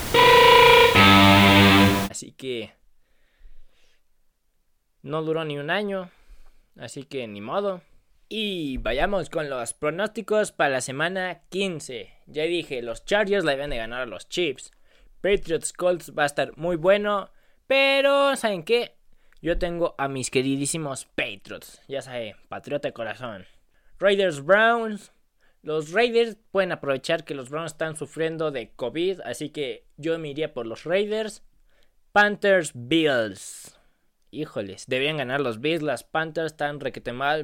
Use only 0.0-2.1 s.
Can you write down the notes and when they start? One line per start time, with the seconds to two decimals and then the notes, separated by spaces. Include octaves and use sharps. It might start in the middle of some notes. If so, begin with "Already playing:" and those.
0.15 A#4 B4
0.96 G2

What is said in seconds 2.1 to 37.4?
Así que... No duró ni un año. Así que ni modo. Y vayamos con los pronósticos para la semana 15. Ya dije, los Chargers le deben de ganar a los Chiefs. Patriots Colts va a estar muy bueno. Pero, ¿saben qué? Yo tengo a mis queridísimos Patriots, ya sabe, patriota de corazón. Raiders Browns. Los Raiders pueden aprovechar que los Browns están sufriendo de COVID, así que yo me iría por los Raiders. Panthers Bills. Híjoles, deberían ganar los Bills, las Panthers están requete mal.